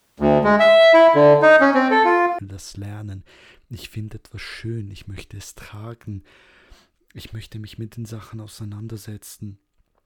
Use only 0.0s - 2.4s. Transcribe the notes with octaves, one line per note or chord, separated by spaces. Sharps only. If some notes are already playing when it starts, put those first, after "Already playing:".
D2
G#3
E5
E4
D3
D#4
C#4
C4
A4
F4